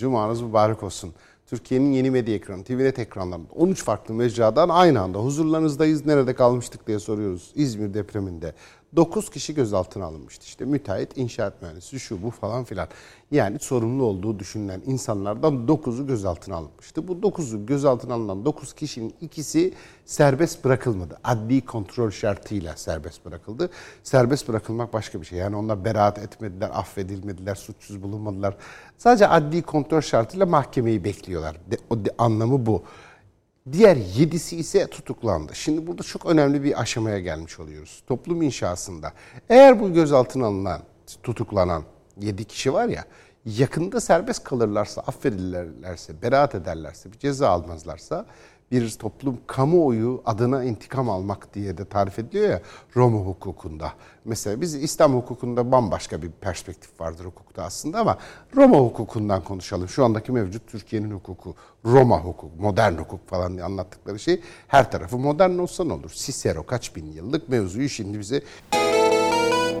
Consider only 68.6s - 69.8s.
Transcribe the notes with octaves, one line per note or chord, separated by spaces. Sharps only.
A#2 G3 B3 E4 G#4
A4
A4
A#4
B4